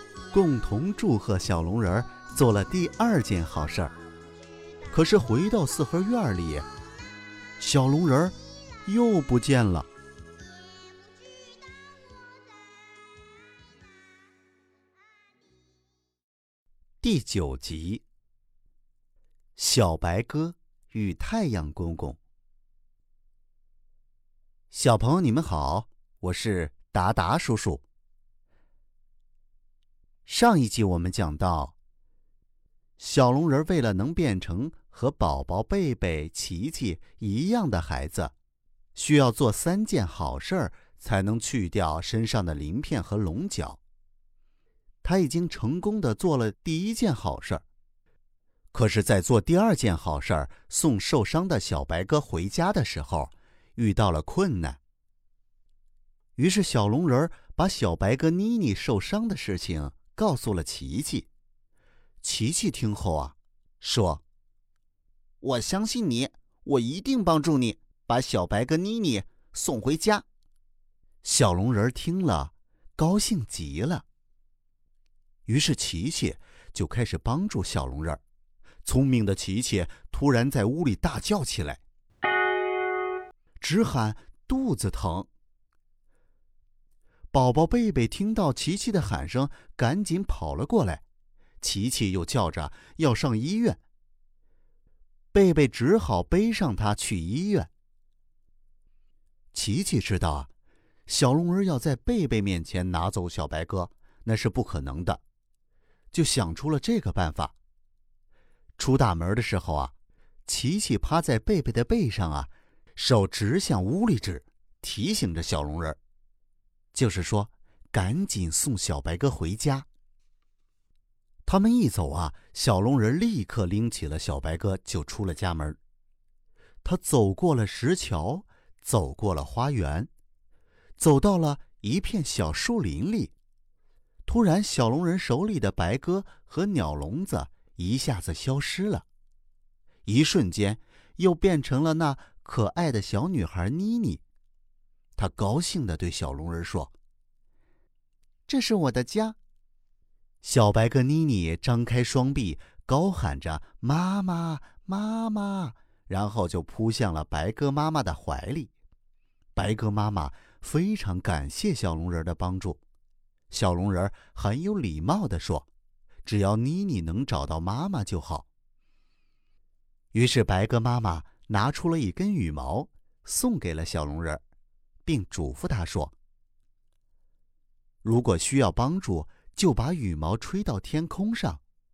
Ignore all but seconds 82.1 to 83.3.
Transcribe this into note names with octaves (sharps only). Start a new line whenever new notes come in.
F#4 G#4 D#5 F#5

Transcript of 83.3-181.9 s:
直喊。肚子疼，宝宝贝贝听到琪琪的喊声，赶紧跑了过来。琪琪又叫着要上医院，贝贝只好背上他去医院。琪琪知道啊，小龙儿要在贝贝面前拿走小白鸽，那是不可能的，就想出了这个办法。出大门的时候啊，琪琪趴在贝贝的背上啊。手直向屋里指，提醒着小龙人就是说，赶紧送小白鸽回家。他们一走啊，小龙人立刻拎起了小白鸽，就出了家门。他走过了石桥，走过了花园，走到了一片小树林里。突然，小龙人手里的白鸽和鸟笼子一下子消失了，一瞬间又变成了那。可爱的小女孩妮妮，她高兴地对小龙人说：“这是我的家。”小白鸽妮妮张开双臂，高喊着“妈妈，妈妈”，然后就扑向了白鸽妈妈的怀里。白鸽妈妈非常感谢小龙人的帮助。小龙人很有礼貌地说：“只要妮妮能找到妈妈就好。”于是白鸽妈妈。拿出了一根羽毛，送给了小龙人，并嘱咐他说：“如果需要帮助，就把羽毛吹到天空上。”